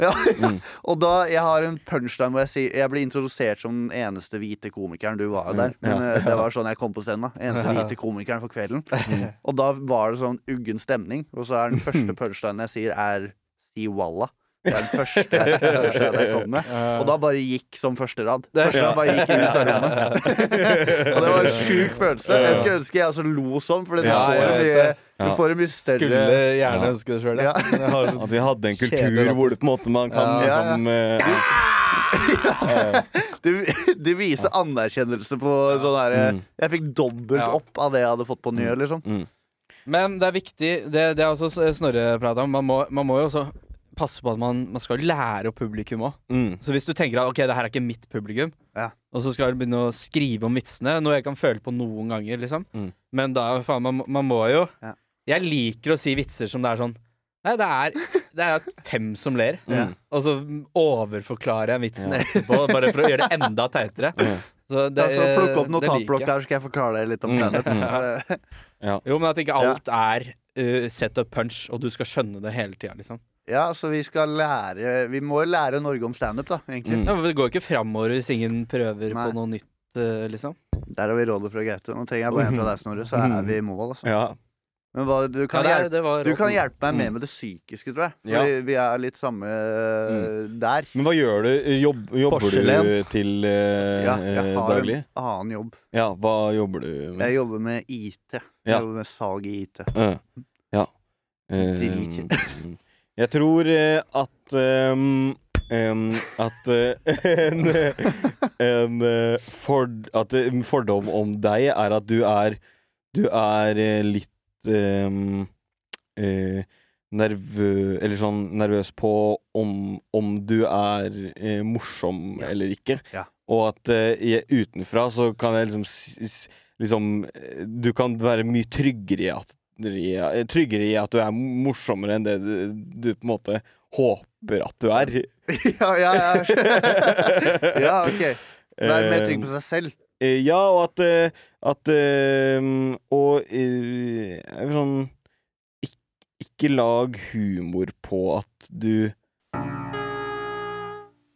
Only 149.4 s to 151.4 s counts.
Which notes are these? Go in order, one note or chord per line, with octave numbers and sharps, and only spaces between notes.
A#1 C#3
G#4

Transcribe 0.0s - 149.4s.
Ja. Ja. Mm. og da, Jeg har en punchline hvor jeg sier Jeg ble introdusert som den eneste hvite komikeren. Du var jo der. Men Ja. eh, det var sånn jeg kom på scenen. da Eneste hvite komikeren for kvelden. Og da var det sånn uggen stemning. Og så er den første punchlinen jeg sier, er si walla. Det er den første jeg kom med. Og da bare gikk som første rad. Første rad bare gikk ut av rommet. og det var en sjuk følelse. Jeg skulle ønske jeg også lo sånn, for du, Ja, får en mye, det. du får en mye større Skulle gjerne ønske det sjøl, Ja. At vi hadde en kultur hvor det på en måte man kan. Ja, liksom eh, Du, du viser anerkjennelse på sånn herre Mm. Jeg fikk dobbelt Ja. opp av det jeg hadde fått på nye liksom. Men det er viktig, det, det er også Snorre prata om, man må, man må jo også passe på at man, man skal lære opp publikum òg. mm. Så hvis du tenker at ok, det her er ikke mitt publikum, Ja. og så skal du begynne å skrive om vitsene, noe jeg kan føle på noen ganger, liksom, Mm. men da faen, man, man må jo Ja. Jeg liker å si vitser som det er sånn Nei, det er, det er fem som ler. Mm. Og så overforklarer jeg vitsen etterpå, bare for å gjøre det enda teitere. Ja. Så det, altså, Plukk opp notatblokk der, så skal jeg forklare deg litt om standup. Mm. Eh, Jo, men at ikke alt er uh, set up punch, og du skal skjønne det hele tida, liksom. Ja, så vi skal lære Vi må lære Norge om standup, da, egentlig. Mm. Ja, men det går jo ikke framover hvis ingen prøver Nei. på noe nytt, uh, liksom. Der har vi rådet fra Gaute. Nå trenger jeg bare en fra deg, Snorre, så er vi i mål. Altså. Ja. Men hva, du, kan Ja, det, hjelpe, det var du rått. kan hjelpe meg mer Mm. med det psykiske, tror jeg. Ja. Fordi vi er litt samme Mm. der. Men hva gjør du? Jobb, jobber du til eh, Ja, jeg eh, har daglig? en annen jobb. Ja, hva jobber du med? Jeg jobber med IT. Jeg Ja. jobber med salg i IT. Eh, ja. Eh, Drit. Jeg tror eh, at um, um, at eh, en, en eh, ford, at fordom om deg er at du er Du er litt um, uh, nervø... Eller sånn nervøs på om, om du er uh, morsom Ja. eller ikke. Ja. Og at uh, utenfra så kan jeg liksom Liksom Du kan være mye tryggere i at i- Tryggere i at du er morsommere enn det du, du på en måte håper at du er. ja, ja, ja. ja, ok. Være mer trygg på seg selv. Eh, ja, og at, eh, at eh, Og eh, sånn ikke, ikke lag humor på at du